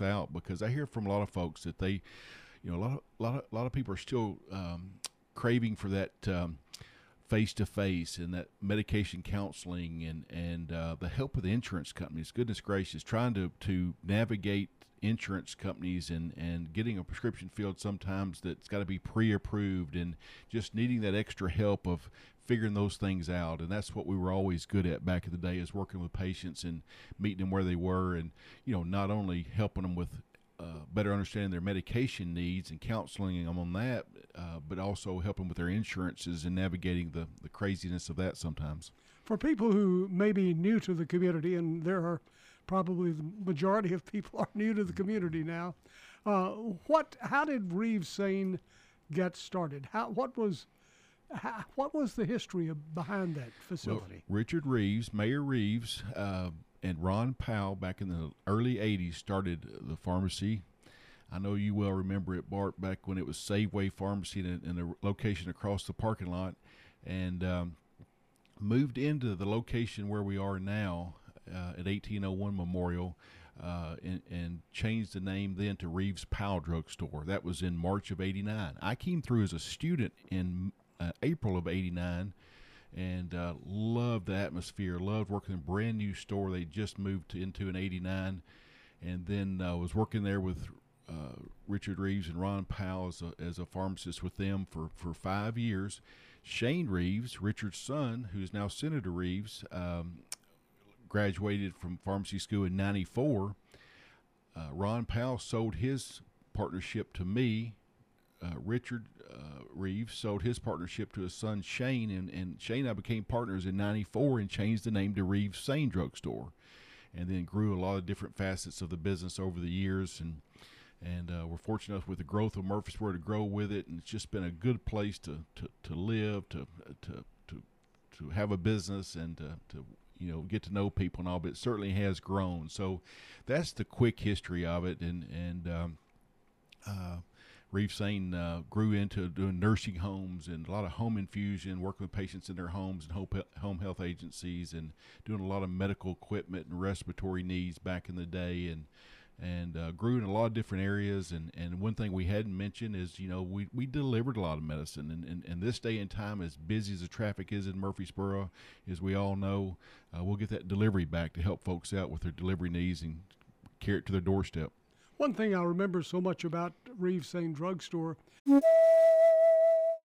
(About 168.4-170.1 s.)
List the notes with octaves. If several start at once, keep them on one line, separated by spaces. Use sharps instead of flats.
C#4
E5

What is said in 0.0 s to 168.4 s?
out. Because I hear from a lot of folks that they you know a lot of a lot of, a lot of people are still um, craving for that um, face to face and that medication counseling and and uh, the help of the insurance companies. Goodness gracious, trying to to navigate insurance companies and and getting a prescription filled sometimes that's got to be pre-approved and just needing that extra help of figuring those things out and that's what we were always good at back in the day is working with patients and meeting them where they were and you know not only helping them with uh, better understanding their medication needs and counseling them on that, uh, but also helping with their insurances and navigating the, the craziness of that sometimes. For people who may be new to the community, and there are probably the majority of people are new to the community now, uh, what how did Reeves Sain get started? How what was how, what was the history of, behind that facility? Well, Richard Reeves, Mayor Reeves, uh, and Ron Powell back in the early 80s started the pharmacy. I know you well remember it, Bart, back when it was Safeway Pharmacy in a, in a location across the parking lot, and um, moved into the location where we are now uh, at 1801 Memorial. Uh, and, and, changed the name then to Reeves Powell Drug Store. That was in March of '89. I came through as a student in uh, April of '89 and uh, loved the atmosphere. Loved working in a brand new store they just moved to, into in '89, and then uh, was working there with uh, Richard Reeves and Ron Powell as a, as a pharmacist with them for, for five years. Shane Reeves, Richard's son, who's now Senator Reeves, um, graduated from pharmacy school in '94. Uh, Ron Powell sold his partnership to me. Uh, Richard uh, Reeves sold his partnership to his son Shane, and, and Shane and I became partners in '94 and changed the name to Reeves Sain Drugstore, and then grew a lot of different facets of the business over the years. And and uh, we're fortunate enough with the growth of Murfreesboro to grow with it, and it's just been a good place to to, to live, to to to to have a business, and to, to you know get to know people and all. But it certainly has grown. So that's the quick history of it, and and um, uh, Reeves Sain uh, grew into doing nursing homes and a lot of home infusion, working with patients in their homes and home health agencies, and doing a lot of medical equipment and respiratory needs back in the day, and and uh, grew in a lot of different areas. And, and one thing we hadn't mentioned is, you know, we, we delivered a lot of medicine. And, and, and this day and time, as busy as the traffic is in Murfreesboro, as we all know, uh, we'll get that delivery back to help folks out with their delivery needs and carry it to their doorstep. One thing I remember so much about Reeves Sain Drugstore,